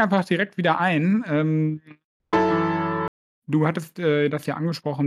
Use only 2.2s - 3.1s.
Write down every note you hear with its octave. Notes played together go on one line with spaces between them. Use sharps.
F#2 E4 A4
E3